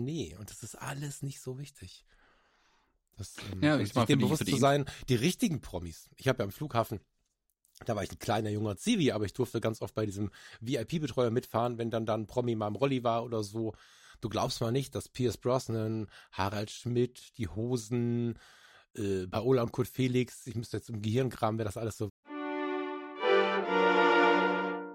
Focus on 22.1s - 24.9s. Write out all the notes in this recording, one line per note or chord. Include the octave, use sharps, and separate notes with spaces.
D4 F#4
G3 F4 G4 A4 B4 D5
F#3 D4 F4 A#4 B4 F5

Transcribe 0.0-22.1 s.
Nee. Und das ist alles nicht so wichtig. Das, ähm, ja, ich mal dir bewusst zu sein, die richtigen Promis. Ich habe ja am Flughafen da war ich ein kleiner junger Zivi, aber ich durfte ganz oft bei diesem VIP-Betreuer mitfahren, wenn dann dann Promi mal im Rolli war oder so. du glaubst mal nicht, dass Pierce Brosnan, Harald Schmidt, die Hosen, äh, Paola und Kurt Felix, ich müsste jetzt im Gehirn kramen, wer das alles so